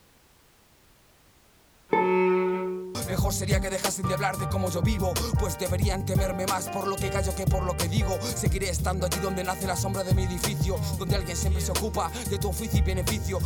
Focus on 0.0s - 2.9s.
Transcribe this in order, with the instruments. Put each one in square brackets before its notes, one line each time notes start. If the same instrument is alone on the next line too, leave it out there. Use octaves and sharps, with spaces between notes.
[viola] F#3 [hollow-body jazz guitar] A4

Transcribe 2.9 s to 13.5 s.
Mejor sería que dejasen de hablar de cómo yo vivo. Pues deberían temerme más por lo que callo que por lo que digo. Seguiré estando allí donde nace la sombra de mi edificio. Donde alguien siempre se ocupa de tu oficio y beneficio.